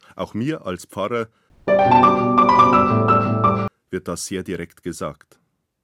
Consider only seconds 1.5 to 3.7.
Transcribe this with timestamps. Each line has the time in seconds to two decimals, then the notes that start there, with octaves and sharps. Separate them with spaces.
1.67 G3 D5
1.79 G5
1.86 B2
1.91 A5
2.02 G3 D6
2.20 B2
2.38 G3 D6
2.49 B5
2.56 B2 D6
2.73 G3 E6
2.90 A2
3.08 G3 E6
3.26 A2
3.43 G3 D6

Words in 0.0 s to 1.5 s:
Auch mir als Pfarrer